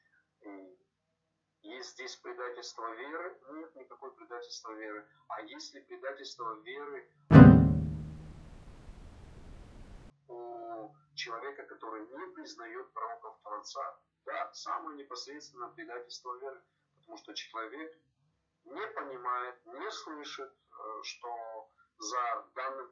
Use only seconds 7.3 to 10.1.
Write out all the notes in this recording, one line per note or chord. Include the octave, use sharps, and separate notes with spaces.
D#2 A2 C#3 G3 B3 C4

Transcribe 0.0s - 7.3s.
И есть здесь предательство веры? Нет никакой предательства веры. А есть ли предательство веры